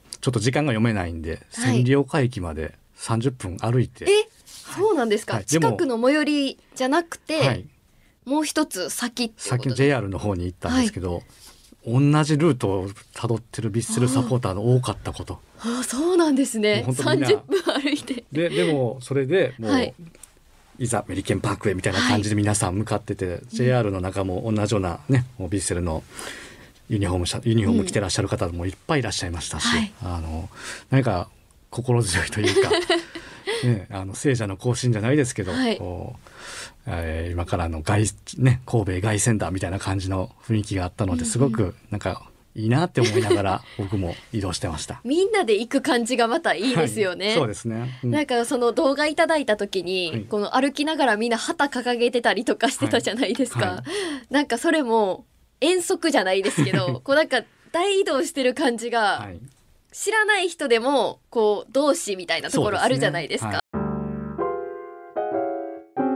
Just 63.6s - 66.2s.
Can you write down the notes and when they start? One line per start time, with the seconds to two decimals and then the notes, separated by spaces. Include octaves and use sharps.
63.73 D2 G3
64.38 F4 G4 G#4 B4 F5 C6
65.16 F4 G#4 D#5 F#5
65.31 E4 G4 G#4 C#5 F5 F#5
65.97 C4 C#4 F#4 G#4 G5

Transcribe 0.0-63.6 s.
ちょっと時間が読めないんではい。千里岡駅まで30分歩いて、え そうなんですか、はい。近くの最寄りじゃなくて、はい、もう一つ先っていう先 JR の方に行ったんですけど、同じルートをたどってるビッセルサポーターの多かったこと。あそうなんですね。もう本当みんな。30分歩いて。ででもそれでもう、はい。い、ざメリケンパークへみたいな感じで皆さん向かってて、JR の中も同じようなねもうビッセルの ユニフォームしユニフォーム着てらっしゃる方もいっぱいいらっしゃいましたし、はい。あの何か心強いというか。ね、あの聖者の行進じゃないですけど、はい。こうえー今からの外、ね、神戸凱旋だみたいな感じの雰囲気があったのですごくなんかいいなって思いながら 僕も移動してました。みんなで行く感じがまたいいですよね、はい。そうですね。うん。なんかその動画いただいた時に、はい。この歩きながらみんな旗掲げてたりとかしてたじゃないですか、はい。はなんかそれも遠足じゃないですけど こうなんか大移動してる感じが、はい知らない人でもこう同志みたいなところあるじゃないですか。